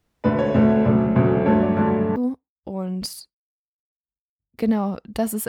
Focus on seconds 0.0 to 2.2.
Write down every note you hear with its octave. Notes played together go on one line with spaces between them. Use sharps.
D2 D3 A3 B4
C#5
D2 D3 A3
D2 C#3 F#3 A3 D5
D2 C#3 F#3 A3
G2 D3 F#3 A3 C#5
D5
G2 D3 F#3 A3 D5